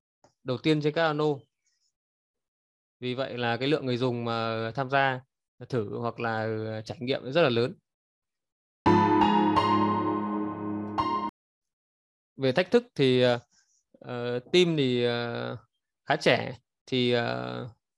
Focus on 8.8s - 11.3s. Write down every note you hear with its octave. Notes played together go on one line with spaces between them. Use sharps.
G#2 F3 A5 B5
G#5 A#5
A#5 C6
A#5 C6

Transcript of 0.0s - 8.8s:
đầu tiên trên Cardano. Vì vậy là cái lượng người dùng mà tham gia thử hoặc là trải nghiệm rất là lớn.